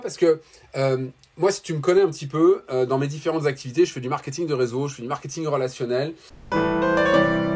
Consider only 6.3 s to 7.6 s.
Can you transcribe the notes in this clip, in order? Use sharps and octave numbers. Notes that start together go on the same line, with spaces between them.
A2 E3 G3 B4
C5
D5
C#5
C3 E3 G3 D5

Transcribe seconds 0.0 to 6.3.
Parce que moi, si tu me connais un petit peu, dans mes différentes activités, je fais du marketing de réseau, je fais du marketing relationnel